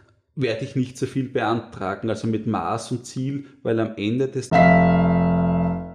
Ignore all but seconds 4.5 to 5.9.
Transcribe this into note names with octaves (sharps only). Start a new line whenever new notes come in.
F1 E5 F5 B6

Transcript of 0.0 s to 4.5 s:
werde ich nicht so viel beantragen, also mit Maß und Ziel, weil am Ende des